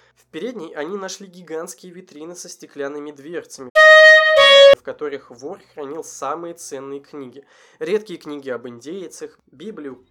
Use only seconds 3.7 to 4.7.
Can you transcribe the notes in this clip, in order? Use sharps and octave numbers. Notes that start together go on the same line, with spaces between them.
D#5
C#5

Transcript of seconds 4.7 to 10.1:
в которых вор хранил самые ценные книги. Редкие книги об индейцах, Библию